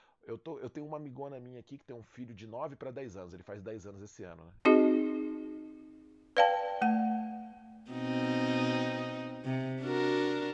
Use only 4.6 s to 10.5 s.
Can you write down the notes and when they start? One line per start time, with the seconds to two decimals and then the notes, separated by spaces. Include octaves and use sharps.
4.65 C4 D#4 F#4 G#4 D#5
6.37 B4 D5 F5 G5 A5
6.81 A3 F#5
7.91 B2 C4 D#4
9.44 C3
9.82 D4 F#4 A#4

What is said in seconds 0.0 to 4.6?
Eu, tô, eu tenho uma amigona minha aqui que tem um filho de 9 para 10 anos, ele faz 10 anos esse ano, né?